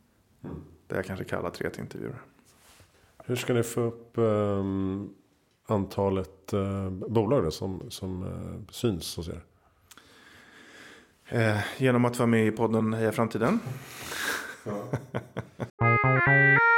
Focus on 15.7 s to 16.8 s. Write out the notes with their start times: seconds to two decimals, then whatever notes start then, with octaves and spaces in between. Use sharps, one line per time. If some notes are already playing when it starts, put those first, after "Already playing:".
15.81 A#2 G#4
16.04 C3 G#4
16.16 F4
16.26 C#3 G4
16.56 A#4